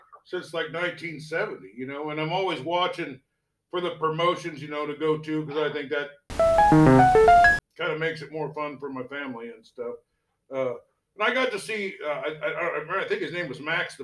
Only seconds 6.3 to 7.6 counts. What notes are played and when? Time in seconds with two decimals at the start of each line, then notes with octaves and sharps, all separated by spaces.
6.39 E5
6.58 G#5
6.72 D#3
6.86 C3
6.99 F#5
7.15 A4
7.28 F5
7.44 G#6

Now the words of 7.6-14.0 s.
kind of makes it more fun for my family and stuff. Uh, and I got to see, uh, I, I, I, think his name was Max, the